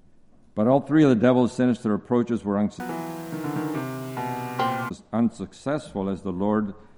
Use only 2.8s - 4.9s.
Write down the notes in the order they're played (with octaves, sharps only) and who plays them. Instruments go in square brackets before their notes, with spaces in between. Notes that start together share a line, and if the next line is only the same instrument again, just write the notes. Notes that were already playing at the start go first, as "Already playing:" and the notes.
Already playing: [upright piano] F3 F#3 [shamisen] B3
[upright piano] E3
D#3
D3
D#3
C3
B2
[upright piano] A#2 [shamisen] C4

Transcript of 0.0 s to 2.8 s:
But all three of the devil's sinister approaches were